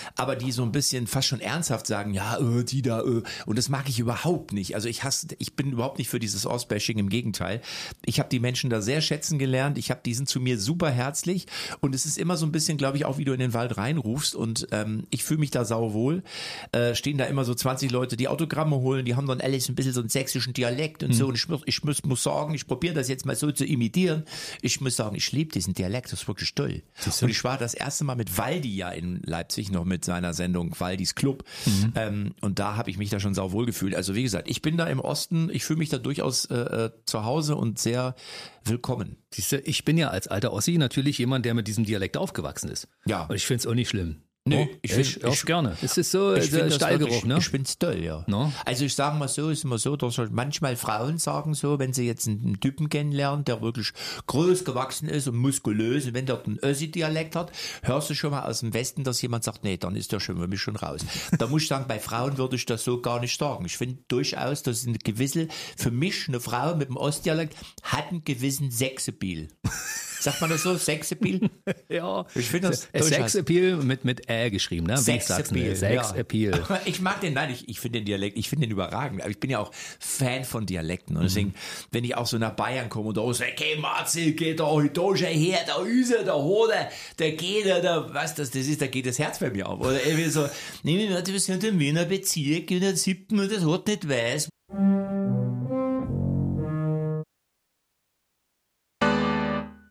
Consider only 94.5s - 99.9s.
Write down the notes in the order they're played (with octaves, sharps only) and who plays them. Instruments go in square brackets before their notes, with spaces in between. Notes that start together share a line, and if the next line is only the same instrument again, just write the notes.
[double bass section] G3
B2
C4
F#1
D#3
[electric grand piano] D#2 G#3 B3 D5 A5 F#6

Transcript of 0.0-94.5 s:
aber die so ein bisschen fast schon ernsthaft sagen, ja, äh, die da, äh, und das mag ich überhaupt nicht. Also ich hasse, ich bin überhaupt nicht für dieses Ostbashing, im Gegenteil. Ich habe die Menschen da sehr schätzen gelernt. Ich habe, die sind zu mir super herzlich und es ist immer so ein bisschen, glaube ich, auch wie du in den Wald reinrufst und ähm, ich fühle mich da sauwohl. Äh, stehen da immer so 20 Leute, die Autogramme holen, die haben dann alles ein bisschen so einen sächsischen Dialekt und so und ich, muss- ich muss, muss sagen, ich probiere das jetzt mal so zu imitieren. Ich muss sagen, ich liebe diesen Dialekt, das ist wirklich toll. Und ich war das erste Mal mit Waldi ja in Leipzig noch mit seiner Sendung Waldis Club ähm, und da habe ich mich da schon sauwohl gefühlt. Also wie gesagt, ich bin da im Osten, ich fühle mich da durchaus äh, äh, zu Hause und sehr willkommen. Siehst du, ich bin ja als alter Ossi natürlich jemand, der mit diesem Dialekt aufgewachsen ist. Ja. Und ich finde es auch nicht schlimm. Nee, No? ich ich, ich- gerne. Es ist so Ich das Stallgeruch, wirklich- ne? Ich find's toll, ja. No? Also ich sage mal so, ist immer so, dass halt manchmal Frauen sagen so, wenn sie jetzt einen, Typen kennenlernen, der wirklich groß gewachsen ist und muskulös, und wenn der einen Össi-Dialekt hat, hörst du schon mal aus dem Westen, dass jemand sagt, nee, dann ist der schon für mich schon raus. Da muss ich sagen, bei Frauen würde ich das so gar nicht sagen. Ich finde durchaus, dass eine gewisse, für mich eine Frau mit dem Ostdialekt hat einen gewissen Sexappeal. Sagt man das so? Sexappeal? Ja, Ich finde das Sex durchaus- Appeal mit, mit Ä geschrieben, ne? Wie ich sag's mir. Sex ja. Ich mag den, nein, ich, ich finde den Dialekt, ich finde den überragend. Aber ich bin ja auch Fan von Dialekten. Und deswegen, wenn ich auch so nach Bayern komme und da ist, okay, Marcel, geht da heute her, da ist er, da hat er, da geht er, da, was das, das ist, da geht das Herz bei mir auf. Oder irgendwie so, nehmen wir, wir sind im Wiener Bezirk in der siebten und das hat nicht weiß,